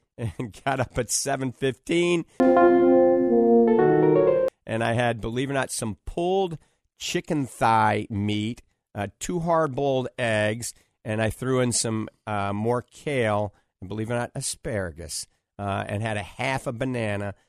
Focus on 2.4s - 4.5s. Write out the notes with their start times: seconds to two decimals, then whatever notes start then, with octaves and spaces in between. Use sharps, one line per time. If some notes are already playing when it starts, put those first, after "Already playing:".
Already playing: C4 F4
2.57 F4
2.80 C4
3.29 A#3
3.68 A4
3.79 D#3 F#4
4.03 A#4
4.16 C#5
4.27 C5